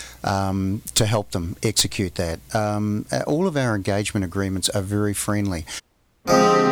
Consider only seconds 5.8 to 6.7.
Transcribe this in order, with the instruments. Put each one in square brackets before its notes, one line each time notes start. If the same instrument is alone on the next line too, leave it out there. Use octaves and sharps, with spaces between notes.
[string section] D3 C4 G4 [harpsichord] F3 G#3